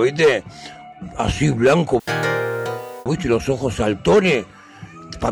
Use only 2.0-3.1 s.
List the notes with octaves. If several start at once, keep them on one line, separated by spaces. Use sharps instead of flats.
A#2 D#3 G4 F#5 G#5
A#4 C5 D5 D#5
B3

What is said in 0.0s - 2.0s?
¿viste? Así blanco,